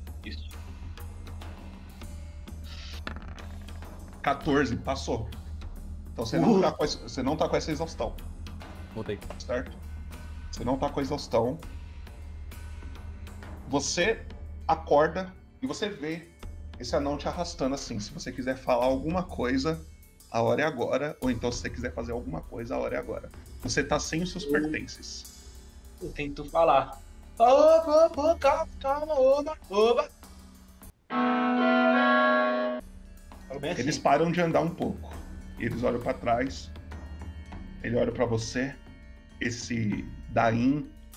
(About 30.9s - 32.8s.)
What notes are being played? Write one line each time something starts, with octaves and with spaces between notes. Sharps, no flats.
D#3 A3 B3
F4 A4 E5
C#4 C5 D#5